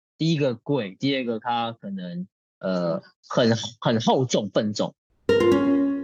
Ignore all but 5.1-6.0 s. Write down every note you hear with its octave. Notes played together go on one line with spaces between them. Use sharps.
A#4
F4
C#4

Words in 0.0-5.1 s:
第一个贵，第二个它可能呃很很厚重、笨重。